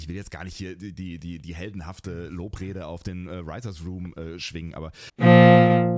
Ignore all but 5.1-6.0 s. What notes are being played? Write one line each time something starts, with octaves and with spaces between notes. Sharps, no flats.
A#2 F3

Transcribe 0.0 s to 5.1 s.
Ich will jetzt gar nicht hier die, die, die heldenhafte Lobrede auf den äh, Writers Room äh, schwingen, aber